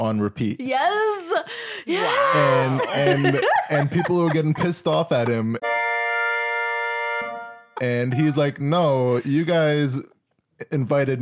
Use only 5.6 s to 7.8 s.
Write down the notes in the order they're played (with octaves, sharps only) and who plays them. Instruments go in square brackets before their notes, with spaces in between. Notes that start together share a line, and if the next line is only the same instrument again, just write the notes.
[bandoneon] A#4 D5 F5